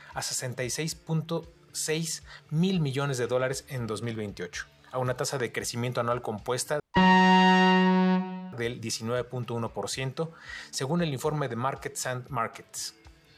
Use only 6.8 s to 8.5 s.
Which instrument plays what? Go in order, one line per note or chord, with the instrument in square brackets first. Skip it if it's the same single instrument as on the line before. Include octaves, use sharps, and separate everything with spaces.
[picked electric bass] F#3 [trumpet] A#5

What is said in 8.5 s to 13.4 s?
del 19.1%, según el informe de Markets and Markets.